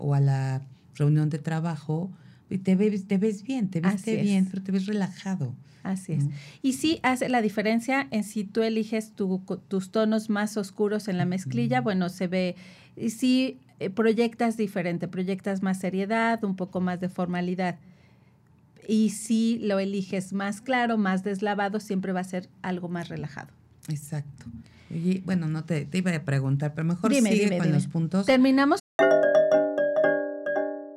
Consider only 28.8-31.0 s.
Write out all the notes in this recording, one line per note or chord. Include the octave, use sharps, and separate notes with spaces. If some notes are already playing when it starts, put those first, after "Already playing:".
D4 G4 C5 E5
D#5
D5
D#5
D4 G4 C5 D#5
D5
D#5
D4 G4 C5 D5
D5
D4 G4 C5 D#5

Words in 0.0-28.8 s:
o a la reunión de trabajo, y te ves, te ves bien, te ves bien, pero te ves relajado. Así es. Y sí hace la diferencia en si tú eliges tus tonos más oscuros en la mezclilla, bueno, se ve, y si eh, proyectas diferente, proyectas más seriedad, un poco más de formalidad. Y si lo eliges más claro, más deslavado, siempre va a ser algo más relajado. Exacto. Y bueno, no te, iba a preguntar, pero mejor sigue con los puntos. Terminamos